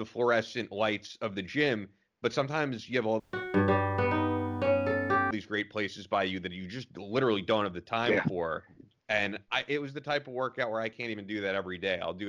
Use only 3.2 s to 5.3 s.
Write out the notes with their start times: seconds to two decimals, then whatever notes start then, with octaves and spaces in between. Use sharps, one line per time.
3.33 F#4
3.54 G2
3.68 G3
3.98 B3
4.11 D#4
4.62 C#4
4.86 A4
5.10 G4